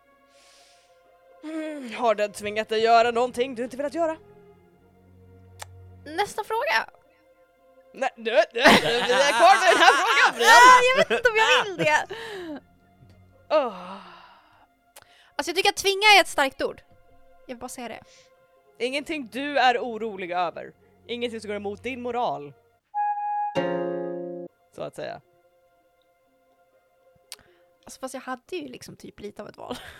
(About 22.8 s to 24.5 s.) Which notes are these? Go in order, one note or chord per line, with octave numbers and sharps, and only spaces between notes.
G#5
G#5
F3 C#4 G#4 A#5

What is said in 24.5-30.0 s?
så att säga. Alltså fast jag hade ju liksom typ lite av ett val.